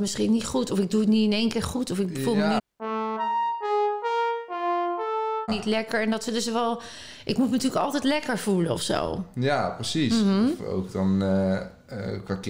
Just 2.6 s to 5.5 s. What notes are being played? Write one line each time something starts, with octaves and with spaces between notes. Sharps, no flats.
A3
A#5
G#4
A#4
F4
A4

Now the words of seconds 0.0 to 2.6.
misschien niet goed. Of ik doe het niet in één keer goed. Of ik voel me nu